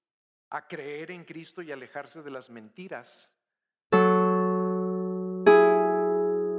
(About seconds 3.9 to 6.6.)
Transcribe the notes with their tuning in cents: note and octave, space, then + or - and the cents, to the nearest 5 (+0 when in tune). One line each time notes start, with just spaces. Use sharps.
F#3 +0 A4 -10
E4 +0 G#4 +0